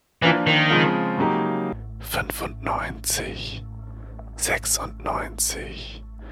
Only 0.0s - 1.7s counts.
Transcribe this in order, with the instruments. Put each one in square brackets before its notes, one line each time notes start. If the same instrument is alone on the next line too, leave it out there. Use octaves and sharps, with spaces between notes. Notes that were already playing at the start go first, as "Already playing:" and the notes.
[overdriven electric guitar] E3 [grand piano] F3 A#3 D4 F4
[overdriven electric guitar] D#3
[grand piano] C#3 F3 G#3 C4 F4
C#3 F#3 A#3 D#4 G4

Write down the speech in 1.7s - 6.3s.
fünfundneunzig, sechsundneunzig,